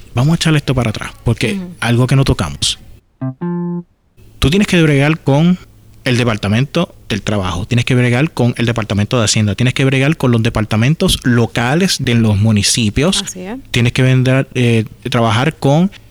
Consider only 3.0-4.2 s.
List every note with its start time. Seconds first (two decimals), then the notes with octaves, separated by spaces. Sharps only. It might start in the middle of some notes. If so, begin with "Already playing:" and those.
3.22 C3
3.42 F3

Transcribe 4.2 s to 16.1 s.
Tú tienes que bregar con el departamento del trabajo, tienes que bregar con el departamento de Hacienda, tienes que bregar con los departamentos locales de los municipios, tienes que vender, eh, trabajar con